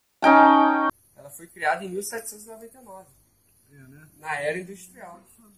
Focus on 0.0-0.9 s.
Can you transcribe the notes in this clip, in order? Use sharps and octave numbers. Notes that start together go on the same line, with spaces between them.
C#4 D#4 G5 A5